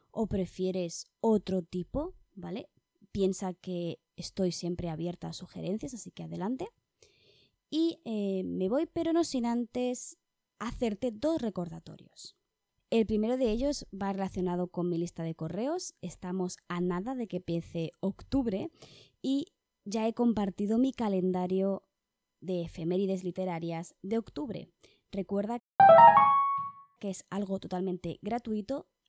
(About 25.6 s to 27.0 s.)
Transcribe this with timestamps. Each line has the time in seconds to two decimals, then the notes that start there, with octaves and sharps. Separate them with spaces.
25.80 G5
25.89 E5
25.98 A#5
26.07 G#5
26.17 C#6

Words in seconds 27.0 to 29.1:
que es algo totalmente gratuito